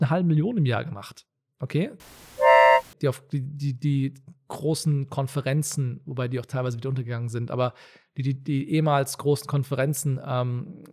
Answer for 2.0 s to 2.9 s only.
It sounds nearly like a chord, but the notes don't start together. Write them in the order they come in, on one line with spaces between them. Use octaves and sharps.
C5 D5 A#5 E5